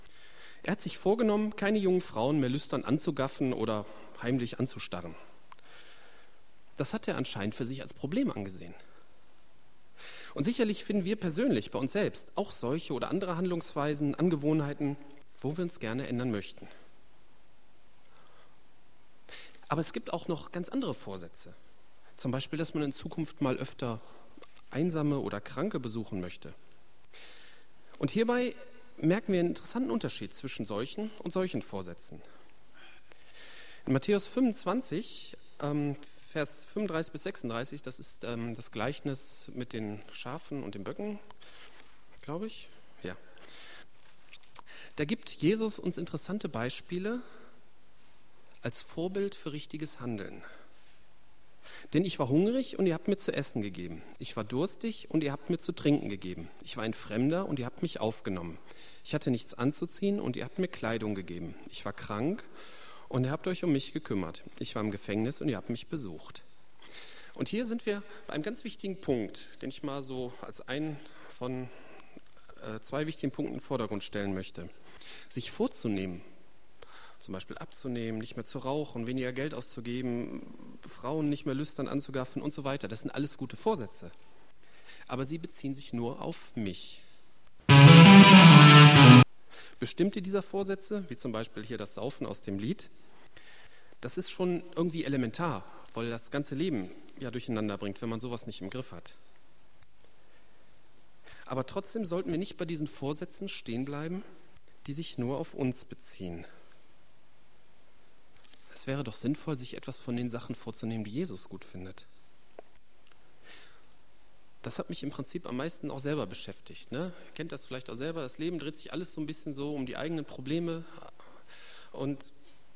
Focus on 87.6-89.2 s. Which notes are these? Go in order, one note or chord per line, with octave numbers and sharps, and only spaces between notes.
C#3
E3
G3
G3
F#3
E3
D3
C#3
B2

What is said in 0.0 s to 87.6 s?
Er hat sich vorgenommen, keine jungen Frauen mehr lüstern anzugaffen oder heimlich anzustarren. Das hat er anscheinend für sich als Problem angesehen. Und sicherlich finden wir persönlich bei uns selbst auch solche oder andere Handlungsweisen, Angewohnheiten, wo wir uns gerne ändern möchten. Aber es gibt auch noch ganz andere Vorsätze. Zum Beispiel, dass man in Zukunft mal öfter Einsame oder Kranke besuchen möchte. Und hierbei merken wir einen interessanten Unterschied zwischen solchen und solchen Vorsätzen. In Matthäus 25, ähm, Vers 35 bis 36, das ist ähm, das Gleichnis mit den Schafen und den Böcken, glaube ich. Ja. Da gibt Jesus uns interessante Beispiele als Vorbild für richtiges Handeln. Denn ich war hungrig und ihr habt mir zu essen gegeben. Ich war durstig und ihr habt mir zu trinken gegeben. Ich war ein Fremder und ihr habt mich aufgenommen. Ich hatte nichts anzuziehen und ihr habt mir Kleidung gegeben. Ich war krank und ihr habt euch um mich gekümmert. Ich war im Gefängnis und ihr habt mich besucht. Und hier sind wir bei einem ganz wichtigen Punkt, den ich mal so als einen von äh, zwei wichtigen Punkten in den Vordergrund stellen möchte. Sich vorzunehmen, zum Beispiel abzunehmen, nicht mehr zu rauchen, weniger Geld auszugeben, Frauen nicht mehr lüstern anzugaffen und so weiter. Das sind alles gute Vorsätze. Aber sie beziehen sich nur auf mich.